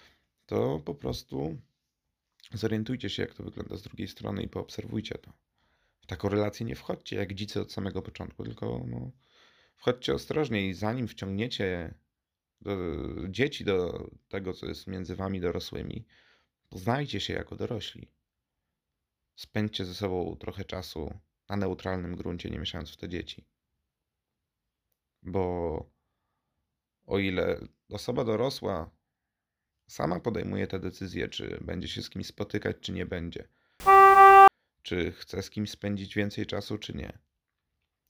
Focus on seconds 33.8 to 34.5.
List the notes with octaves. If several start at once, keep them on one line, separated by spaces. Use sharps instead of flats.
G4
G4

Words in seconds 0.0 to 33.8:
to po prostu zorientujcie się, jak to wygląda z drugiej strony i poobserwujcie to. W taką relację nie wchodźcie jak dzicy od samego początku, tylko no, wchodźcie ostrożnie i zanim wciągniecie do, dzieci do tego, co jest między wami dorosłymi, poznajcie się jako dorośli. Spędźcie ze sobą trochę czasu na neutralnym gruncie, nie mieszając w to dzieci. Bo o ile osoba dorosła sama podejmuje te decyzje, czy będzie się z kimś spotykać, czy nie będzie,